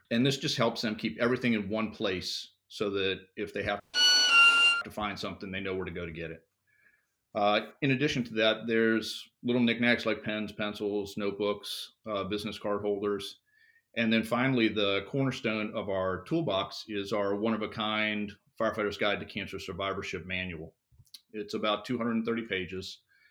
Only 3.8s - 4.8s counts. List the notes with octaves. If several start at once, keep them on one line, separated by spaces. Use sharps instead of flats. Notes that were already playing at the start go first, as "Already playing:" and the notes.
F#6
F6